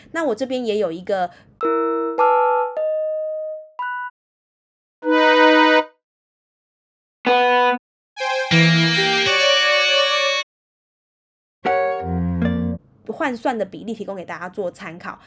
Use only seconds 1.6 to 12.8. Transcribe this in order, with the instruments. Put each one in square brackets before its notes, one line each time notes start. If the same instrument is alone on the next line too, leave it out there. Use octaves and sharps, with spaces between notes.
[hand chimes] E4 A#4 E6
B4 G#5 A5 D6 E6 F6
D#5
B5 F#6
[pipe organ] D#4 B4
[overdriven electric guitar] B3
[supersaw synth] C5 G5 G#5
[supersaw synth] E3 [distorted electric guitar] A#3
[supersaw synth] G4 G5 G6
[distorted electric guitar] F#4 [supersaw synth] C#5 D5 D6
[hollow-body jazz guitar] G4 A#4 F#5 [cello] C#5
[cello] F2
[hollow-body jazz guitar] A#3 D5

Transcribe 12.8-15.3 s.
换算的比例提供给大家做参考。